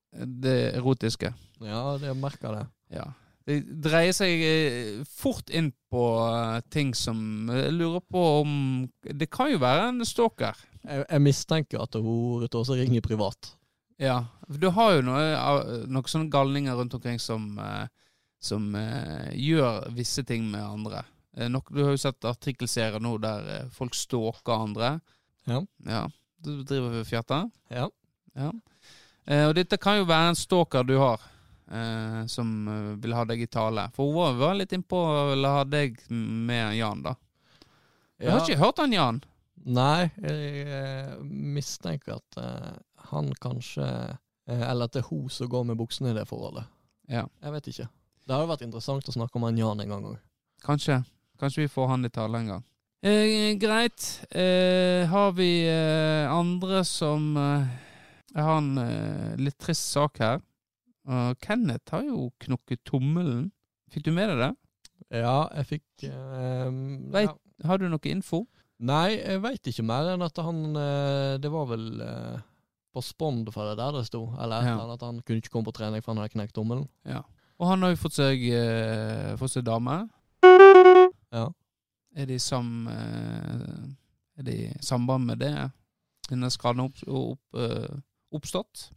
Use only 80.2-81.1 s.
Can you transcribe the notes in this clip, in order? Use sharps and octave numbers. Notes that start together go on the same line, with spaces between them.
F#4
G4
F#4
F#4
F#4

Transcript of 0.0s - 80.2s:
det erotiske. Ja, det merker det. Ja. Det dreier seg eh, fort inn på eh, ting som Jeg lurer på om Det kan jo være en stalker. Jeg, jeg mistenker at hun Ruth Åse ringer privat. Ja. Du har jo noe, noen sånne galninger rundt omkring som, som gjør visse ting med andre. Eh, nok, du har jo sett artikkelserier nå der eh, folk stalker andre. Ja. Ja. Du driver og fjerter? Ja. Ja. Eh, og dette kan jo være en stalker du har, eh, som eh, vil ha deg i tale. For hun var, var litt innpå å ha deg med Jan, da. Jeg har ikke hørt han Jan. Nei, jeg jeg mistenker at eh, han kanskje Eller at det er hun som går med buksene i det forholdet. Ja, Jeg vet ikke. Det hadde vært interessant å snakke om han Jan en gang òg. kanskje. Kanskje vi får han i tale en gang. Eh, greit. Eh, har vi eh, andre som eh, Jeg har en eh, litt trist sak her. Uh, Kenneth har jo knukket tommelen. Fikk du med deg det? Ja, jeg fikk eh, Vet- ja. Har du noe info? Nei, jeg veit ikke mer enn at han eh, Det var vel eh, på Spond for det der det sto, eller Ja. at han kunne ikke komme på trening for han hadde knekt tommelen. Ja. Og han har jo fått seg, eh, fått seg dame.